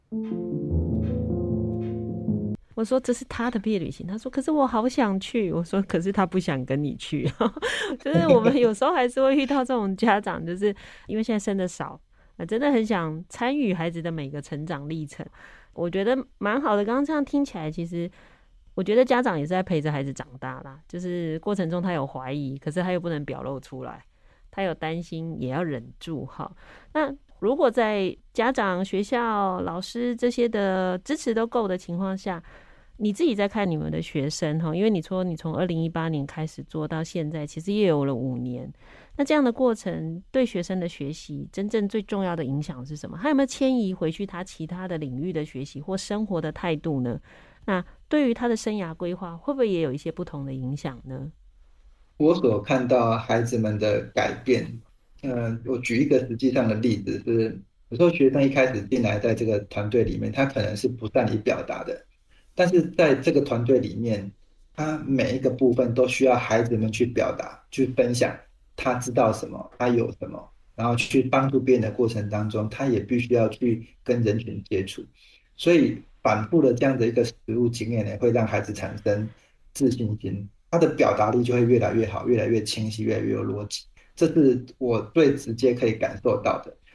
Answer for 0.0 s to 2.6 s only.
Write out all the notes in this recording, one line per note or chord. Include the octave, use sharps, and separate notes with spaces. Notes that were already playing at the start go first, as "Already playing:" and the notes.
A3
F3
D3
E2
A2
B3
F3
A2
F4
B3
F3
G#2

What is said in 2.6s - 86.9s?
我说：“这是他的毕业旅行。”他说：“可是我好想去。”我说：“可是他不想跟你去。”就是我们有时候还是会遇到这种家长，就是因为现在生的少。真的很想参与孩子的每个成长历程，我觉得蛮好的。刚刚这样听起来，其实我觉得家长也是在陪着孩子长大啦。就是过程中他有怀疑，可是他又不能表露出来，他有担心也要忍住。哈，那如果在家长、学校、老师这些的支持都够的情况下，你自己在看你们的学生哈，因为你说你从二零一八年开始做到现在，其实也有了五年。那这样的过程对学生的学习，真正最重要的影响是什么？他有没有迁移回去他其他的领域的学习或生活的态度呢？那对于他的生涯规划，会不会也有一些不同的影响呢？我所看到孩子们的改变，呃，我举一个实际上的例子，是有时候学生一开始进来在这个团队里面，他可能是不善于表达的。但是在这个团队里面，他每一个部分都需要孩子们去表达、去分享，他知道什么，他有什么，然后去帮助别人的过程当中，他也必须要去跟人群接触。所以反复的这样的一个实物经验呢，会让孩子产生自信心，他的表达力就会越来越好，越来越清晰，越来越有逻辑。这是我最直接可以感受到的。